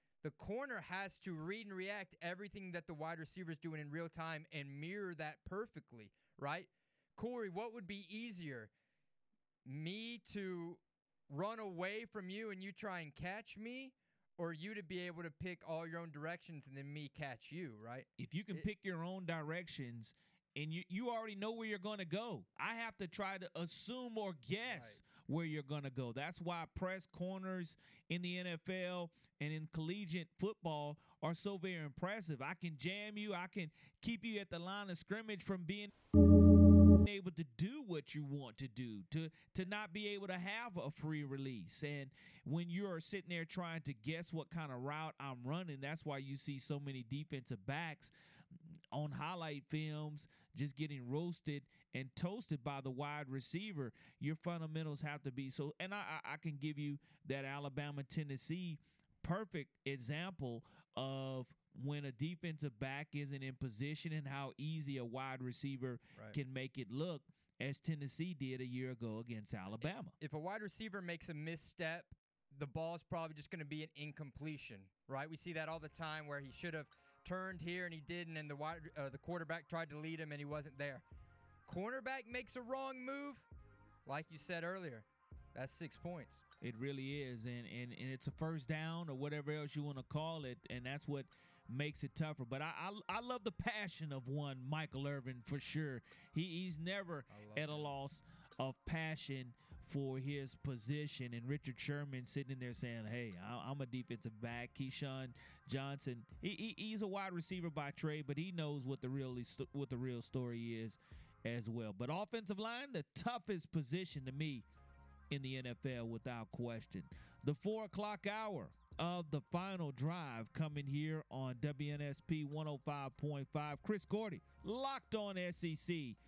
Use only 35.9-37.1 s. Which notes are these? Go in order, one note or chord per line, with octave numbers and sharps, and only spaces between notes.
F2 G#3 D4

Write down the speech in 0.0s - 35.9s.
The corner has to read and react everything that the wide receiver is doing in real time and mirror that perfectly, right? Corey, what would be easier? Me to run away from you and you try and catch me, or you to be able to pick all your own directions and then me catch you, right? If you can pick your own directions and you, you already know where you're going to go, I have to try to assume or guess where you're going to go. That's why press corners in the NFL and in collegiate football are so very impressive. I can jam you, I can keep you at the line of scrimmage from being